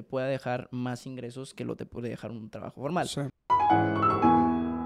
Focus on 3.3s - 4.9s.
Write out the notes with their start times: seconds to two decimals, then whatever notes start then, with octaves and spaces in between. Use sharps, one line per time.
3.50 B5
3.60 G#5
3.70 G#2 E3 C#4 E4 F#5
3.96 C#6
4.02 E6
4.10 C#6
4.22 E2 E3 B3 E4 G#5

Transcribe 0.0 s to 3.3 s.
pueda dejar más ingresos que lo te puede dejar un trabajo formal.